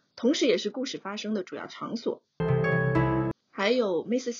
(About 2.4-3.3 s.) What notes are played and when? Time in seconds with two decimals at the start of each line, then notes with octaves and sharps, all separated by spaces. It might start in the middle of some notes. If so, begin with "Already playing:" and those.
Already playing: C2 E3 A4 C5
2.48 C3
2.64 C#5
2.72 E3
2.95 C2 E4